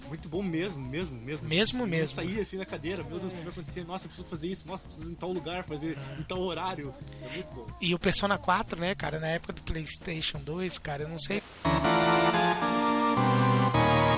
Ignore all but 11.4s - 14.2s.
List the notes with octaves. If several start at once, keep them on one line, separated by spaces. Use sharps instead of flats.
D2 E3 C#4 A#5
E3 A3 F4 D5 F#5 A#5
F3 G#4 A5
A#3 D4
B2 G3 C4
D#2 A#2 D#4 C#5 G#5 B5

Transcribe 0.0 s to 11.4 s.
Muito bom mesmo, mesmo, mesmo. Mesmo, Eu mesmo. saía assim na cadeira, meu Deus, o que vai acontecer? Nossa, eu preciso fazer isso, nossa, eu preciso ir em tal lugar, fazer em tal horário. É muito bom. E o Persona 4, né, cara, na época do PlayStation 2, cara, eu não sei